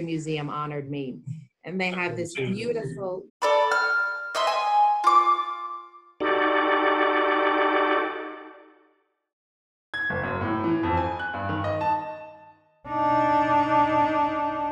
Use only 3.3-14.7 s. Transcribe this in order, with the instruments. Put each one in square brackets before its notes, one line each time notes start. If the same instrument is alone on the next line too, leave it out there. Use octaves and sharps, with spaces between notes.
[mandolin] A4 D5 B5
F6
D#5 E5 C6
G#5
F4 D6
[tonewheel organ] D#4 F#4 G4 A4 D5
[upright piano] G#6
F#1
F#2
A2
E3
F2
G#5
F#6
G2
D#3
D#5
A5
[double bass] D4 D#4